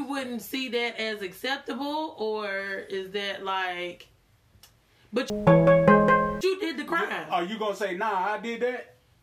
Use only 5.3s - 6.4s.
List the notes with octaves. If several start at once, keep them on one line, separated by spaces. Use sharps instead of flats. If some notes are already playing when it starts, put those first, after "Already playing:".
Already playing: G#3
E3 C#5
C#5
G#3 C5
C5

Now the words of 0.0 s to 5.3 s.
wouldn't see that as acceptable, or is that like, but